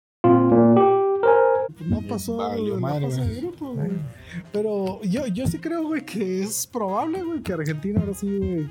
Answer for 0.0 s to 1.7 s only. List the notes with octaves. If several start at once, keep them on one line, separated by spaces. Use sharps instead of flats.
A#2 C4 F4
A#2
G4
A#4 C5 G#5